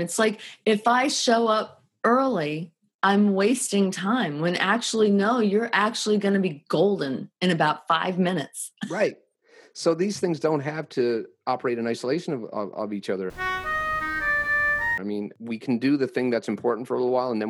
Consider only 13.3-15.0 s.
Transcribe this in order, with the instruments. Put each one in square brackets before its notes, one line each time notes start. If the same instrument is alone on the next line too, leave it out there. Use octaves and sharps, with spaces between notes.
[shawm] F#4
D#5
D#4
D5
D5
A#5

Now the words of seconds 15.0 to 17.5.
I mean, we can do the thing that's important for a little while, and then